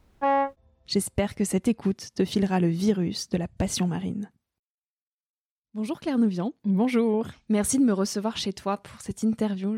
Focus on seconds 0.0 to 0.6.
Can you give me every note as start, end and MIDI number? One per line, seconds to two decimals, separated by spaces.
0.22 0.43 61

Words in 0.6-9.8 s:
J'espère que cette écoute te filera le virus de la passion marine. Bonjour Claire Nouvian. Bonjour. Merci de me recevoir chez toi pour cette interview.